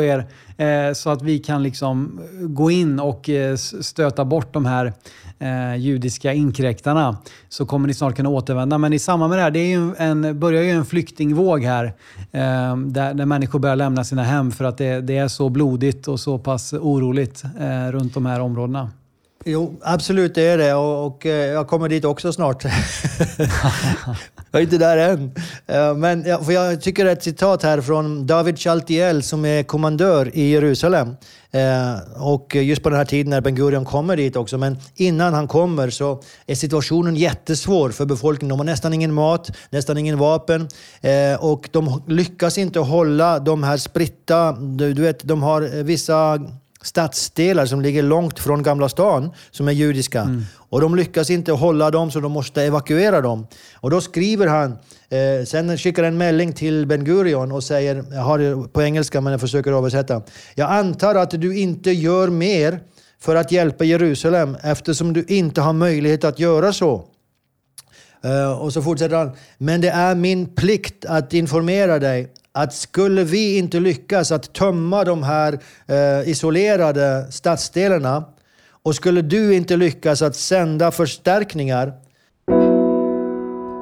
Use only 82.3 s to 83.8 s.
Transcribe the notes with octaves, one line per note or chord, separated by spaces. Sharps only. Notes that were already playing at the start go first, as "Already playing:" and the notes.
F#3 B3 E4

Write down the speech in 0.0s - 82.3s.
er eh, så att vi kan liksom gå in och eh, stöta bort de här eh, judiska inkräktarna så kommer ni snart kunna återvända. Men i samband med det här, det är ju en, börjar ju en flyktingvåg här eh, där, där människor börjar lämna sina hem för att det, det är så blodigt och så pass oroligt eh, runt de här områdena. Jo, absolut det är det och, och eh, jag kommer dit också snart. jag är inte där än. Eh, men ja, för jag tycker ett citat här från David Chaltiel som är kommandör i Jerusalem. Eh, och just på den här tiden när Ben Gurion kommer dit också. Men innan han kommer så är situationen jättesvår för befolkningen. De har nästan ingen mat, nästan ingen vapen. Och de lyckas inte hålla de här spritta... Du, du vet, de har vissa stadsdelar som ligger långt från Gamla stan, som är judiska. Mm. Och de lyckas inte hålla dem, så de måste evakuera dem. Och då skriver han, eh, sen skickar en mejling till Ben Gurion och säger, jag har det på engelska men jag försöker översätta. Jag antar att du inte gör mer för att hjälpa Jerusalem eftersom du inte har möjlighet att göra så. Eh, och så fortsätter han. Men det är min plikt att informera dig att skulle vi inte lyckas att tömma de här eh, isolerade stadsdelarna och skulle du inte lyckas att sända förstärkningar,